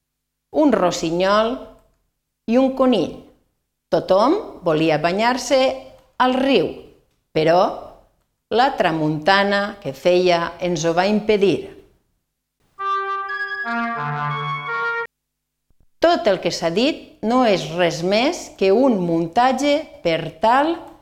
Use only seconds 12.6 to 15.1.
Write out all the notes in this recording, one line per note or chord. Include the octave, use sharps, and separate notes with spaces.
G4
G#6
A#3
D3
C#6
A#4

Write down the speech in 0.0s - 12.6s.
un rossinyol i un conill. Tothom volia banyar-se al riu, però la tramuntana que feia ens ho va impedir.